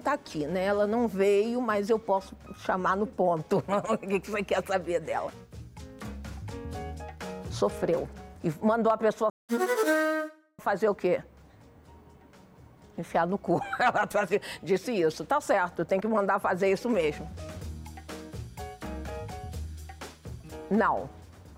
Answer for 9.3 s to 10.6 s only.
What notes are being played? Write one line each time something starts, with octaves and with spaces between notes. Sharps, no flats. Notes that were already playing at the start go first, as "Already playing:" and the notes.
A#3
F#4
B4
A4
D#4